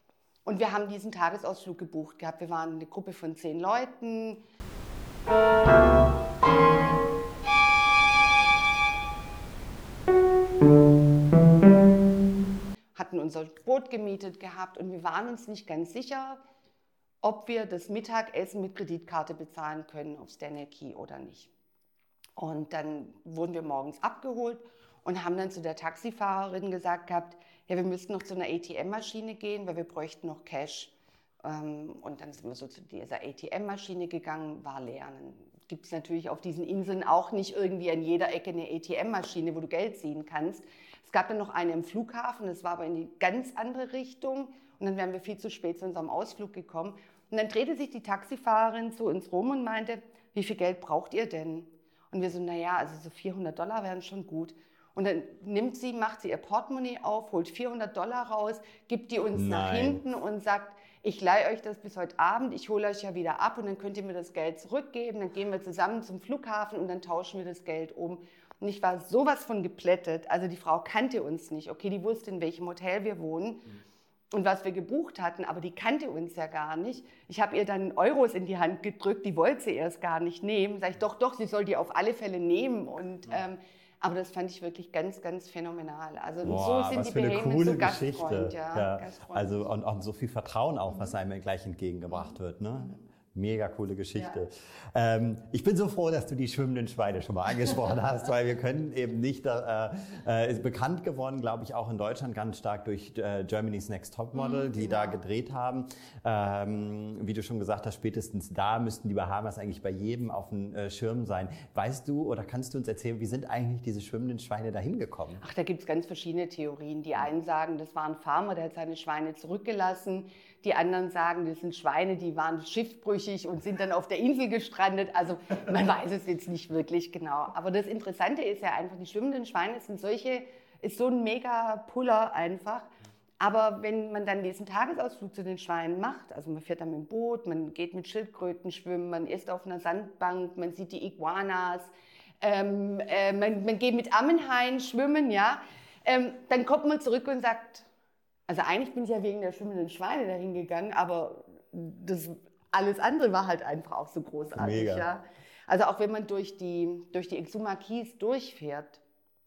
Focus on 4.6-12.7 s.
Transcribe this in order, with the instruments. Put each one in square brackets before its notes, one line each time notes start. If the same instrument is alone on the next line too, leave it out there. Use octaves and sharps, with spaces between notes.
[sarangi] A3 [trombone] A#4 [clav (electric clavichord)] G5
[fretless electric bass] C#2 [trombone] B2 [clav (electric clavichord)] A#3 F4 G4 [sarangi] E5
[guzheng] E2 D#3 C5 [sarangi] C#4 [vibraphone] A#4 [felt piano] C6
[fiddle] G#5 D6
[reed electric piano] F#4
D3
E3
G3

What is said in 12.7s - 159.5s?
hatten unser Boot gemietet gehabt und wir waren uns nicht ganz sicher, ob wir das Mittagessen mit Kreditkarte bezahlen können auf Stanley Key oder nicht. Und dann wurden wir morgens abgeholt und haben dann zu der Taxifahrerin gesagt gehabt, ja, wir müssten noch zu einer ATM-Maschine gehen, weil wir bräuchten noch Cash. Ähm, und dann sind wir so zu dieser ATM-Maschine gegangen, war leer. Dann gibt es natürlich auf diesen Inseln auch nicht irgendwie an jeder Ecke eine ATM-Maschine, wo du Geld ziehen kannst. Es gab dann noch eine im Flughafen, das war aber in die ganz andere Richtung. Und dann wären wir viel zu spät zu unserem Ausflug gekommen. Und dann drehte sich die Taxifahrerin zu uns rum und meinte, wie viel Geld braucht ihr denn? Und wir so, na ja, also so 400 Dollar wären schon gut. Und dann nimmt sie, macht sie ihr Portemonnaie auf, holt 400 Dollar raus, gibt die uns Nein. nach hinten und sagt, ich leihe euch das bis heute Abend, ich hole euch ja wieder ab und dann könnt ihr mir das Geld zurückgeben, dann gehen wir zusammen zum Flughafen und dann tauschen wir das Geld um. Und ich war sowas von geplättet. Also die Frau kannte uns nicht. Okay, die wusste, in welchem Hotel wir wohnen. Mhm und was wir gebucht hatten, aber die kannte uns ja gar nicht. Ich habe ihr dann Euros in die Hand gedrückt, die wollte sie erst gar nicht nehmen. Sag ich, doch, doch, sie soll die auf alle Fälle nehmen. Und ähm, aber das fand ich wirklich ganz, ganz phänomenal. Also Boah, so sind die coole so Geschichte. Gastfreund, ja, ja. Gastfreund. Also und auch so viel Vertrauen auch, was einem gleich entgegengebracht wird. Ne? Mega coole Geschichte. Ja. Ähm, ich bin so froh, dass du die schwimmenden Schweine schon mal angesprochen hast, weil wir können eben nicht, äh, äh, ist bekannt geworden, glaube ich, auch in Deutschland ganz stark durch äh, Germany's Next Topmodel, mhm, die genau. da gedreht haben. Ähm, wie du schon gesagt hast, spätestens da müssten die Bahamas eigentlich bei jedem auf dem äh, Schirm sein. Weißt du oder kannst du uns erzählen, wie sind eigentlich diese schwimmenden Schweine dahin gekommen? Ach, da gibt's ganz verschiedene Theorien. Die einen sagen, das war ein Farmer, der hat seine Schweine zurückgelassen. Die anderen sagen, das sind Schweine, die waren schiffbrüchig flüchtig und sind dann auf der Insel gestrandet. Also man weiß es jetzt nicht wirklich genau. Aber das Interessante ist ja einfach, die schwimmenden Schweine sind solche, ist so ein mega Puller einfach. Aber wenn man dann diesen Tagesausflug zu den Schweinen macht, also man fährt dann mit dem Boot, man geht mit Schildkröten schwimmen, man ist auf einer Sandbank, man sieht die Iguanas, ähm, äh, man, man geht mit Ammenhaien schwimmen, ja, ähm, dann kommt man zurück und sagt, also eigentlich bin ich ja wegen der schwimmenden Schweine dahin gegangen, aber das alles andere war halt einfach auch so großartig. Mega. Ja. Also auch wenn man durch die, durch die Exuma Keys durchfährt,